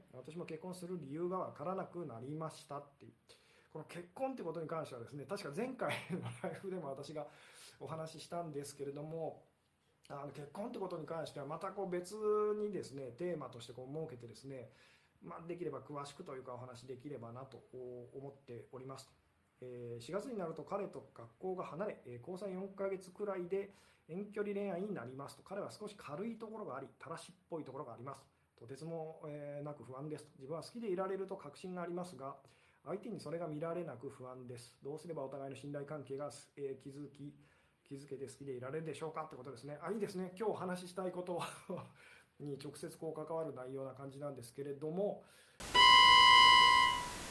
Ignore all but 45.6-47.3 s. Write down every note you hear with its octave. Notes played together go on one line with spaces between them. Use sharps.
B5 C6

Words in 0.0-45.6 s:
私も結婚する理由が分からなくなりましたっていう。この結婚ってことに関してはですね確か前回のライブでも私がお話ししたんですけれどもあの結婚ってことに関してはまたこう別にですねテーマとしてこう設けてですね、まあ、できれば詳しくというかお話できればなと思っております。え4月になると彼と学校が離れ、え交際4ヶ月くらいで 遠距離恋愛になりますと。彼は少し軽いところがありたらしっぽいところがあります。とてつもなく不安ですと。自分は好きでいられると確信がありますが相手にそれが見られなく不安です。どうすればお互いの信頼関係が、え築き気づけて好きでいられるでしょうかってことですね。あいいですね。今日お話ししたいことに直接こう関わる内容な感じなんですけれども、